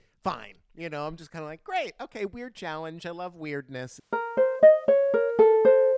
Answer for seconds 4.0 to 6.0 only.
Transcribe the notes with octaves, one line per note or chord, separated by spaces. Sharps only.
A#4
C5
D#5
C#5
A#4
A4
C5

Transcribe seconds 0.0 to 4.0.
fine, you know. I'm just kind of like, great, okay, weird challenge. I love weirdness.